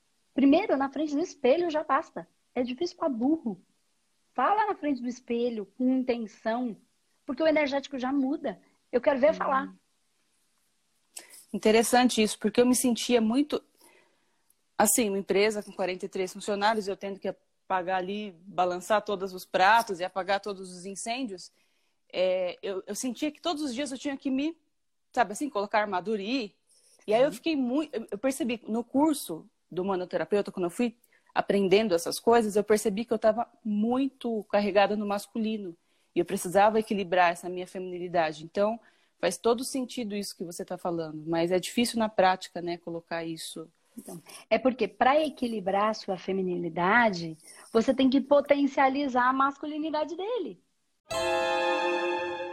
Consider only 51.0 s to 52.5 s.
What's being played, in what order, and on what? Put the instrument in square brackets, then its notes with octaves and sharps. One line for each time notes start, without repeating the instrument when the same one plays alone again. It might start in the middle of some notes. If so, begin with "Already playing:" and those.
[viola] D#4 F4 [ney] C5 [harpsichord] E5 C6 [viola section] G#5 A5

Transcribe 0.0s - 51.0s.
primeiro na frente do espelho já basta. É difícil para burro. Fala na frente do espelho com intenção, porque o energético já muda. Eu quero ver hum. falar. Interessante isso, porque eu me sentia muito assim, uma empresa com 43 funcionários, eu tendo que apagar ali, balançar todos os pratos e apagar todos os incêndios, é, eu, eu, sentia que todos os dias eu tinha que me, sabe assim, colocar armadura e ir. E aí eu fiquei muito. Eu percebi no curso do manoterapeuta, quando eu fui aprendendo essas coisas, eu percebi que eu estava muito carregada no masculino. E eu precisava equilibrar essa minha feminilidade. Então, faz todo sentido isso que você está falando. Mas é difícil na prática, né, colocar isso então, é porque para equilibrar a sua feminilidade, você tem que potencializar a masculinidade dele.